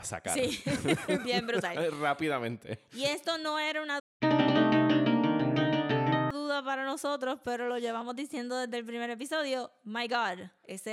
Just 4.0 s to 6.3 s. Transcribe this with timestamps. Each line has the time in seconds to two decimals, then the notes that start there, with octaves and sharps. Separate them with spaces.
4.22 C3 D#4
4.31 D4
4.39 G3 C4
4.48 D4
4.55 A3 D#4
4.72 C3 D#4
4.89 C3 D4
5.06 A#3
5.24 D#3
5.39 C3
5.56 D3 D#4
5.73 D3 D4
5.89 C3 A4
6.06 D#3
6.12 D#5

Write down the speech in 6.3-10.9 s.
duda para nosotros, pero lo llevamos diciendo desde el primer episodio. My God, ese